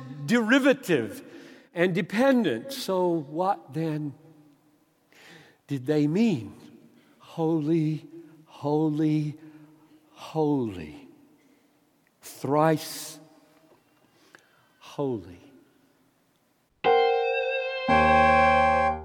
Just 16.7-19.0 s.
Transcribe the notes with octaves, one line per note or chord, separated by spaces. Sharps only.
A#4 C5 F#5 G5
D#2 C#5 G5 C6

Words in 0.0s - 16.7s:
derivative and dependent. So, what then did they mean? Holy, holy, holy. Thrice holy.